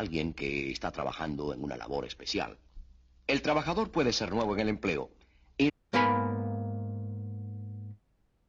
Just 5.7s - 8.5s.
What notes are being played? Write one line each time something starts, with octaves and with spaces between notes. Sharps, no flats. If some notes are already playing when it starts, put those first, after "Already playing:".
G#2 A#3 B3 F5 G#5 B5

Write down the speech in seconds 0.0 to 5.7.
a alguien que está trabajando en una labor especial. El trabajador puede ser nuevo en el empleo y